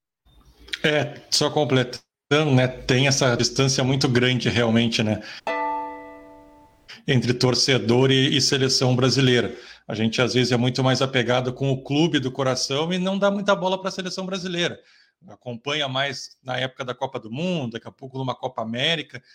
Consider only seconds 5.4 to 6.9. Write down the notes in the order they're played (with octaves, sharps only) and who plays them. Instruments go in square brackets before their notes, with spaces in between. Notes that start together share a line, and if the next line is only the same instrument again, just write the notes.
[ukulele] D4 B4 E5 A5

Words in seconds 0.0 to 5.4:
É, só completando, né, tem essa distância muito grande realmente, né,